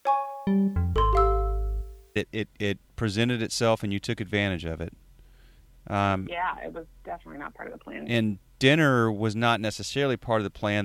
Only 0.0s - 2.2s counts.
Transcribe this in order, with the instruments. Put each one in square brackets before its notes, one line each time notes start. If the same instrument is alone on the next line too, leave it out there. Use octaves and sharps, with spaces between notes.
[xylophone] C#5 G#5 C#6
[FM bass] G3
F2
[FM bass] G#1 [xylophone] A4 C6
[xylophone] G4 F5 E6